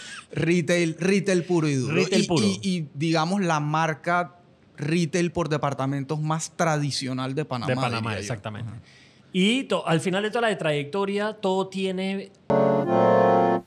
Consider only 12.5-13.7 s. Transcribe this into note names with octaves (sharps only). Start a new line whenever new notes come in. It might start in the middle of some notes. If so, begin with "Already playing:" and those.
Already playing: C#3 F#3 A3 D4
A#2 F#3 A3 C4 F4